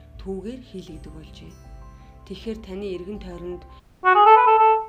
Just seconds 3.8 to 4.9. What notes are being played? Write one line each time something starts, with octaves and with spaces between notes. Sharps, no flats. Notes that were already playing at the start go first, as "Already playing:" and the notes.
F#4
G#4
A4
B4
A4
A4